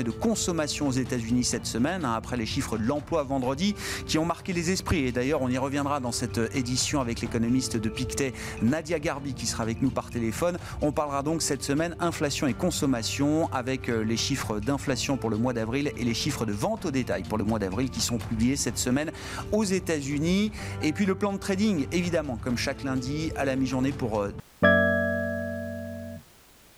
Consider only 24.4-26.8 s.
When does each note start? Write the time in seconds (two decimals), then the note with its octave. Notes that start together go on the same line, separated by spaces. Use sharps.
24.62 F#2 A#3 D5 E5 G#6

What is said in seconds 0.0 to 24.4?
et de consommation aux États-Unis cette semaine, hein, après les chiffres de l'emploi vendredi qui ont marqué les esprits. Et d'ailleurs, on y reviendra dans cette édition avec l'économiste de Pictet, Nadia Garbi, qui sera avec nous par téléphone. On parlera donc cette semaine inflation et consommation avec euh, les chiffres d'inflation pour le mois d'avril et les chiffres de vente au détail pour le mois d'avril qui sont publiés cette semaine aux États-Unis. Et puis le plan de trading, évidemment, comme chaque lundi à la mi-journée pour euh,